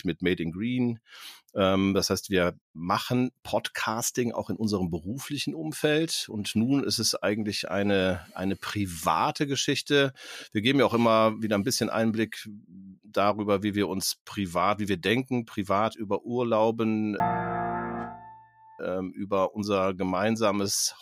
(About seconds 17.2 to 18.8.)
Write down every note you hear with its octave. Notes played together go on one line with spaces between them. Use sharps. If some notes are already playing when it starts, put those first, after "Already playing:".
Already playing: C2 A#2 F3 A5